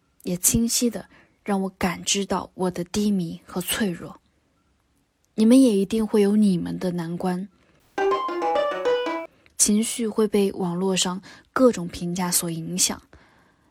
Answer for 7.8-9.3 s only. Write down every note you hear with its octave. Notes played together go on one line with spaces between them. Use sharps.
G4
C6
F4
E3
D5
F#3
B4
E4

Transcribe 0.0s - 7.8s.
也清晰的让我感知到我的低迷和脆弱。你们也一定会有你们的难关，